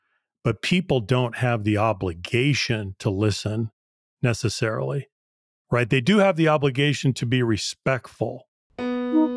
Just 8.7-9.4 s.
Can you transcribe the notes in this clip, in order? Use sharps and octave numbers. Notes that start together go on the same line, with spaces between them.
B3
D#4